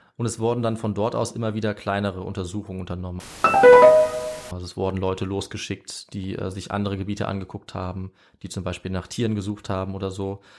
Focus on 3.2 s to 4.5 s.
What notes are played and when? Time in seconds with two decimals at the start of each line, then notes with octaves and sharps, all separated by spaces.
3.44 E6
3.54 G5
3.63 B4
3.73 B5
3.82 D#5